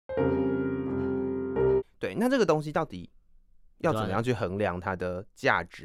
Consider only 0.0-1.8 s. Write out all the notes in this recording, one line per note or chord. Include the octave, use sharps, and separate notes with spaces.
C5
F2 C#3 G3 A#4
F2 C3 G3
C2 C3 G3 A#4